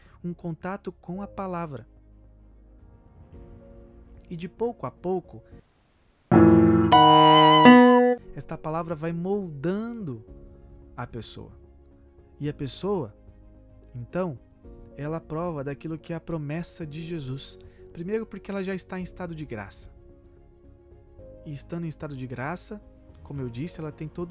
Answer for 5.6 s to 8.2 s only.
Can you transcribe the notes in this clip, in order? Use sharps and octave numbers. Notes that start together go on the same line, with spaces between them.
F2 A2 E3
D#3 F#5 B5
B3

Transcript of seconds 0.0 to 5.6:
um contato com a palavra. E de pouco a pouco,